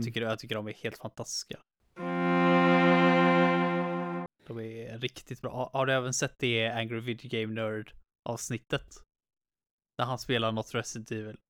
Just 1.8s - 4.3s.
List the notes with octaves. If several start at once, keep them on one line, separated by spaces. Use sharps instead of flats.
F3 C4